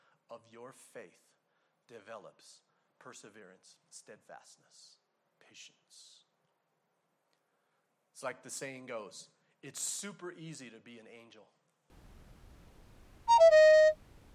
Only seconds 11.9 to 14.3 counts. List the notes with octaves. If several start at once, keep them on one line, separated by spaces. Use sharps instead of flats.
A#5
E5
D#5